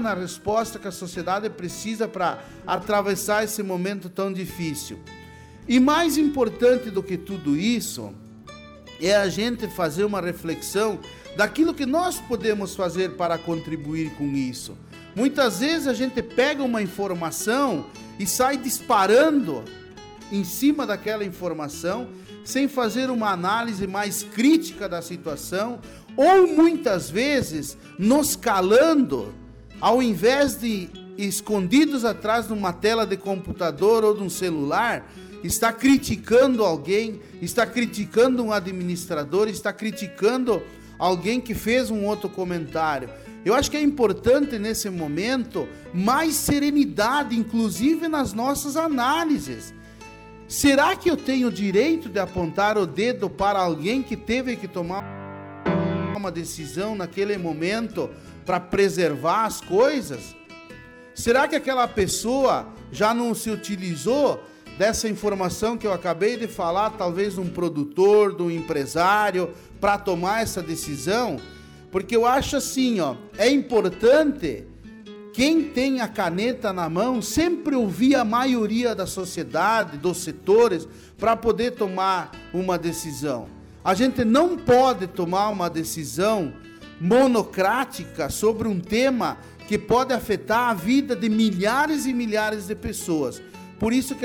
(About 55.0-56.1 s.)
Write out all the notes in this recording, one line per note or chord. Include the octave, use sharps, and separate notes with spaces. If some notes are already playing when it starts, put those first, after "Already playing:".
Already playing: G2 D3 G3
F#2 E3 G3